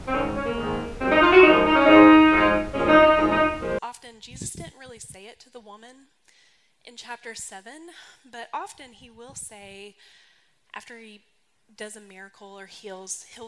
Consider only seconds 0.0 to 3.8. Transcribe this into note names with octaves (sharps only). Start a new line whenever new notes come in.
C4
G#2 D#3 G#3 C#4
C#4
A#3
G#2 D#3 G#3
F#2 F3 G#3 C4
D#4
F4
F#4
F#2 F3 G#3 D#4
D#4
C#4
G#2 F3 G#3 D#4
G#2 F3 G#3
A#2 F3 G#3 C#4
D#4
D#4
A#2 F3 G#3 D#4
D#4
F3 G#3 A#3